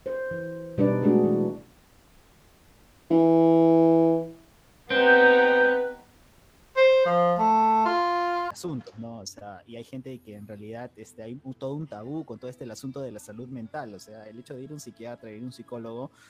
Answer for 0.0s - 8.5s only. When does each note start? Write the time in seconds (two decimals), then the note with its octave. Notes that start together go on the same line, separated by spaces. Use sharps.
0.06 C5
0.31 E3
0.78 B2 G3 D4 D#4 B4 D5
1.02 G#3 A3 D4 F#4 G#4
1.24 E3
3.11 E3
4.90 B3 C4 D#4 G4 B4 G6
6.77 C5
7.06 F3
7.38 A3
7.86 F4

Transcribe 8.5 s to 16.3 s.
asuntos, ¿no? O sea, y hay gente que en realidad este, hay un- todo un tabú con todo este el asunto de la salud mental, o sea, el hecho de ir a un psiquiatra, ir a un psicólogo,